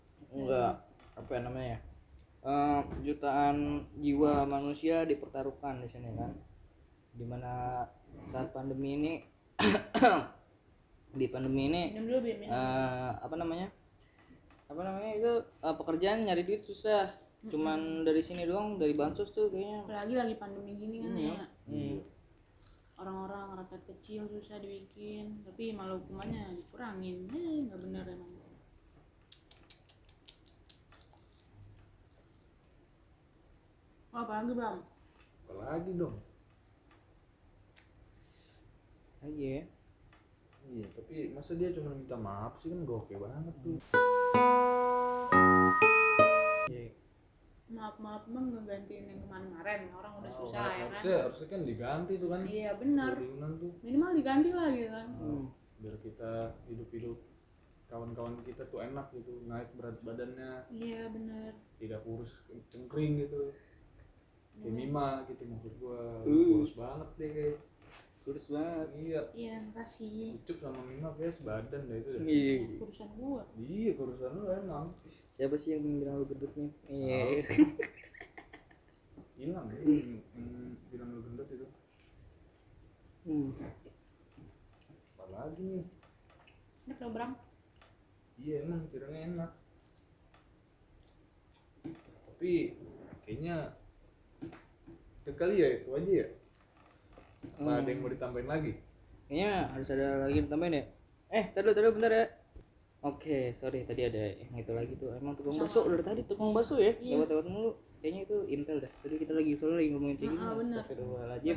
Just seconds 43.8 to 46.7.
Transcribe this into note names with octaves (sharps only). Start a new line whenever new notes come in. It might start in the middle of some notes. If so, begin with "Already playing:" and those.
B4 F#6
B3 B5
F#2 D#6 A#6
A4 D#7
D#5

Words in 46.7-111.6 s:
Iya. Maaf maaf bang ngegantiin yang kemarin-kemarin. Orang udah Oh, susah ya kan? harusnya harusnya kan diganti tuh kan iya benar. tuh. Minimal diganti lah gitu kan. Hmm. biar kita hidup-hidup kawan-kawan kita tuh enak gitu naik berat badannya. Iya benar. Tidak kurus cengkring gitu. Kayak Mima gitu maksud gua. Uh. kurus banget deh kurus banget. Iya. Iya makasih. Ucup sama Mima kayak sebadan deh itu deh. iya. Urusan gua. Iya kurusan lu emang. Siapa sih yang bilang lu gendut nih? Iya. Hilang ya yang, bilang lu gendut itu. Hmm. apalagi nih? Enak ya bang iya emang kiranya enak. Tapi kayaknya itu kali ya itu aja ya apa ada yang mau ditambahin lagi Kayaknya harus ada lagi tambahin ya. Eh, tadi tadi bentar ya. Oke, sorry tadi ada yang itu lagi tuh. Emang tukang bakso dari tadi tukang bakso ya. Lewat-lewat mulu. Kayaknya itu intel dah. Tadi kita lagi soalnya lagi ngomongin kayak gini. Ah, bener. Astagfirullahaladzim.